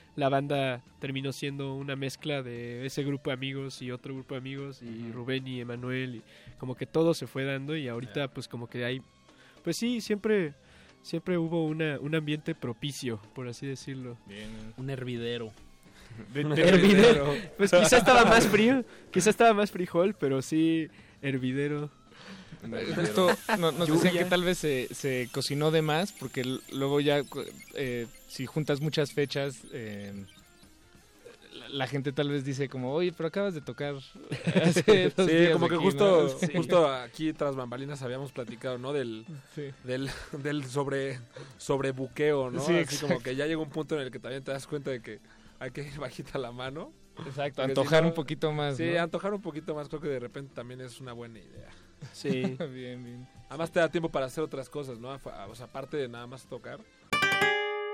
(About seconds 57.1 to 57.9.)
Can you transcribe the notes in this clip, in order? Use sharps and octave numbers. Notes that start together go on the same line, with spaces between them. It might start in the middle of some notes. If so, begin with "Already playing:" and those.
D5
G4
D5
G#4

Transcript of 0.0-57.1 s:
la banda terminó siendo una mezcla de ese grupo de amigos y otro grupo de amigos, y Rubén y Emanuel, y como que todo se fue dando y ahorita pues como que hay... Pues sí, siempre... Siempre hubo una, un ambiente propicio, por así decirlo. Un hervidero. De- de hervidero. Pues quizá estaba más frío, quizá estaba más frijol, pero sí hervidero. Justo no- nos decían que tal vez se, se cocinó de más, porque luego ya, eh, si juntas muchas fechas, eh, la, gente tal vez dice como, oye, pero acabas de tocar hace dos Sí, días como que aquí", justo, ¿no? Sí. justo aquí tras bambalinas habíamos platicado, ¿no? Del, Sí. del, del sobre, sobre buqueo, ¿no? Sí, Así como que ya llegó un punto en el que también te das cuenta de que hay que ir bajita la mano. Exacto, antojar si no- un poquito más, Sí, ¿no? antojar un poquito más creo que de repente también es una buena idea. Sí. bien, bien. Además te da tiempo para hacer otras cosas, ¿no? O sea, aparte de nada más tocar,